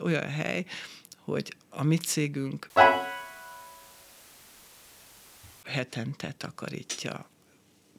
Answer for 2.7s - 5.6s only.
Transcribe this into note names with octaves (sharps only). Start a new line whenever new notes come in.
C#5 E5 F#5 G#5 B5